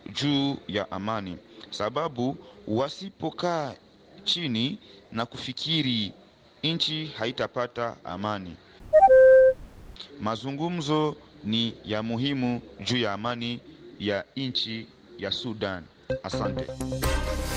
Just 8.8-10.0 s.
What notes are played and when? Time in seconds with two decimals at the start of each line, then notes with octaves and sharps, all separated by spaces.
8.93 D#5
9.01 G5
9.09 C5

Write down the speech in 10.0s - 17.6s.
Mazungumzo ni ya muhimu juu ya amani ya nchi ya Sudan. Asante.